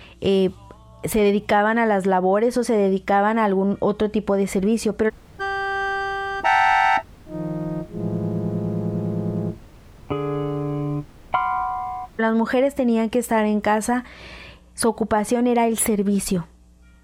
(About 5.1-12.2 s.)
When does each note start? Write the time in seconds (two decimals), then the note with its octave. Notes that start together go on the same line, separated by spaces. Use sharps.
5.40 G4 G6
6.44 E5 F#5 G5 A5 A#5
7.28 D#3 F3 D#4
7.90 A2 E3 F3 G#3
10.10 D3 G#4
11.34 F#5 B5 C6 D6 F6